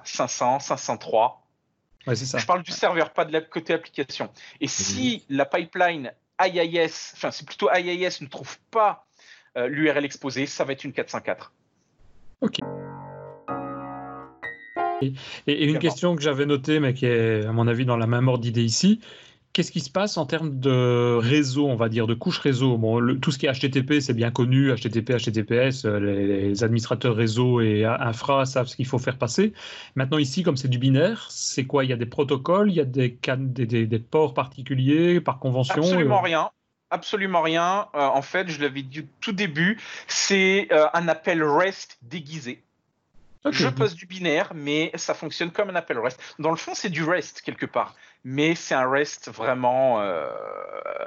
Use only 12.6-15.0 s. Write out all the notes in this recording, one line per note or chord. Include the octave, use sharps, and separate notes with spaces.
F#1
C2 C#4 D#6
A#6 B6
F4 G#4 F5 G5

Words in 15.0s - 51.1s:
Et, et une question que j'avais notée, mais qui est, à mon avis, dans la même ordre d'idée ici. Qu'est-ce qui se passe en termes de réseau, on va dire, de couche réseau? Bon, le- Tout ce qui est HTTP, c'est bien connu, HTTP, HTTPS, euh, les, les administrateurs réseau et infra savent ce qu'il faut faire passer. Maintenant, ici, comme c'est du binaire, c'est quoi? Il y a des protocoles, il y a des, can- des, des- des ports particuliers par convention Absolument euh, rien. Absolument rien. Euh, en fait, je l'avais dit au tout début, c'est euh, un appel REST déguisé. Je pose du binaire, mais ça fonctionne comme un appel REST. Dans le fond, c'est du REST quelque part, mais c'est un REST vraiment, euh,